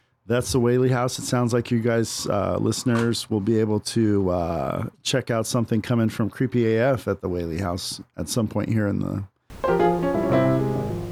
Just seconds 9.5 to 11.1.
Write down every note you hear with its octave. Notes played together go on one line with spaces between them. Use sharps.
C5
F3 G4 A#4
F4 G#4
F3
F3 C#4
G3 E4
C#4
C3 C4 E4
C3
G#3
G#1
F3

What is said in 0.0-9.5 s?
that's the Whaley House. It sounds like you guys, uh, listeners, will be able to uh, check out something coming from Creepy AF at the Whaley House at some point here in the